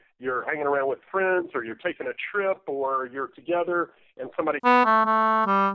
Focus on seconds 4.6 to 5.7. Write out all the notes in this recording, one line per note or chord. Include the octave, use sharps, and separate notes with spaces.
B3
A3
A3
G3